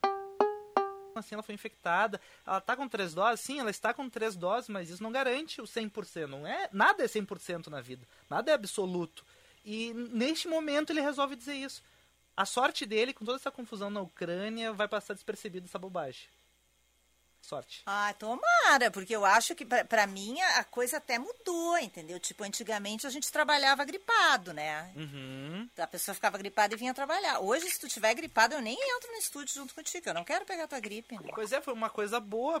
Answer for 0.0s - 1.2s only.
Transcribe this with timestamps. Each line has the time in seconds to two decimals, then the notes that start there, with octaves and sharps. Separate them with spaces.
0.04 G4
0.40 G#4
0.77 G4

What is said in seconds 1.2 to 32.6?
assim ela foi infectada. Ela tá com três doses? Sim, ela está com três doses, mas isso não garante o 100%. Não é, nada é 100% na vida. Nada é absoluto. E neste momento ele resolve dizer isso. A sorte dele, com toda essa confusão na Ucrânia, vai passar despercebido essa bobagem. Sorte. Ah, tomara, porque eu acho que pra, pra mim a coisa até mudou, entendeu? Tipo, antigamente a gente trabalhava gripado, né? Uhum. A pessoa ficava gripada e vinha trabalhar. Hoje, se tu tiver gripado, eu nem entro no estúdio junto contigo. Eu não quero pegar tua gripe. Né? Pois é, foi uma coisa boa,